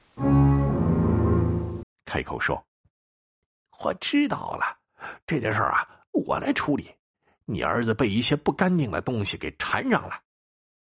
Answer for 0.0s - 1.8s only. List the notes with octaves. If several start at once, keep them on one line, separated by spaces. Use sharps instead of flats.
C#2 C#3 C#4
A1 E2 G2 F3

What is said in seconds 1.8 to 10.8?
开口说：“我知道了，这件事啊，我来处理。你儿子被一些不干净的东西给缠上了。”